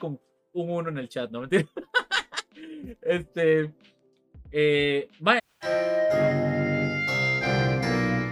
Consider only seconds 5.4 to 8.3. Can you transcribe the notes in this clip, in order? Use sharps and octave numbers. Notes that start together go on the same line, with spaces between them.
F3 E4 D#5 G5
G1 C#2 G#4 F5
F5
C2 E5 C#6
C2 A#2 D3 F3 F5 G5
B1 A#2 A#3 A4 B4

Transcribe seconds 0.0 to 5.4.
con un uno en el chat, ¿no? ¿Me entiendes? Este, eh,